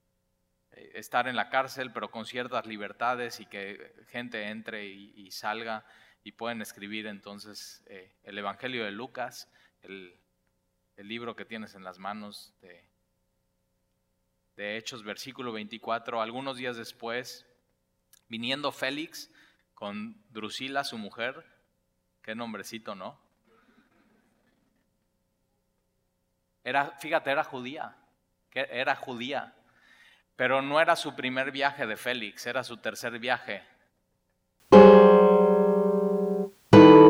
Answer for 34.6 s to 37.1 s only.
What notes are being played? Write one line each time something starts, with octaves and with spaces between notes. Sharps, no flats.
F#3 G3 G#4 C5
D#3 G3 E4 A4 B4